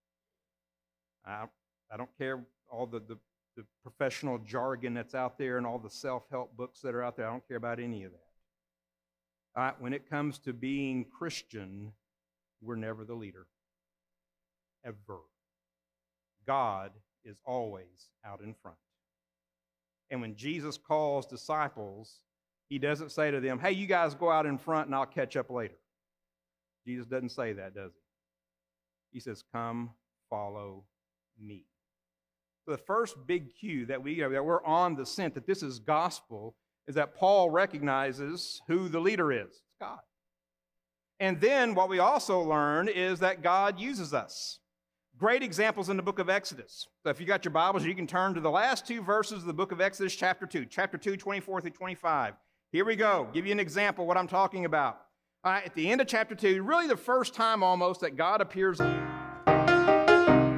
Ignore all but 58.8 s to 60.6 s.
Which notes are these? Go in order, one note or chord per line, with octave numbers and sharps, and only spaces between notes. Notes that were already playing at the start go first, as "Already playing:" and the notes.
Already playing: C2 C3 D#3 F4
C2 C3 D#3 D#4 G4
F4
D#4 G4
F4 G#4
C2 C3 D#3 D#4